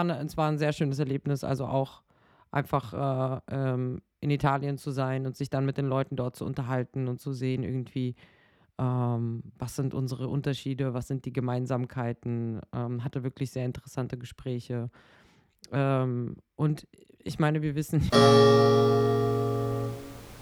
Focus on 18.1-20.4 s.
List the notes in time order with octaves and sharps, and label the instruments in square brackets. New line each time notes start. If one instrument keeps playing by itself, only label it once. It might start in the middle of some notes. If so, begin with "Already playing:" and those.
[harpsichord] A#2 C#3